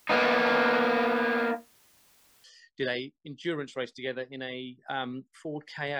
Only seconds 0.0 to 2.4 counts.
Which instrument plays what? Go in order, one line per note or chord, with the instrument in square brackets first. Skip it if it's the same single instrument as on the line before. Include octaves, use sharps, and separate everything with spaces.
[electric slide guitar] A#3 B3 D#4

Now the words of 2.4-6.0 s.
did a endurance race together in a um, Ford KA